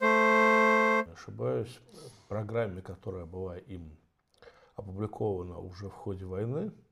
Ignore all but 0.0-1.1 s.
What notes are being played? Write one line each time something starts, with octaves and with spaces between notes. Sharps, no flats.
A3 C5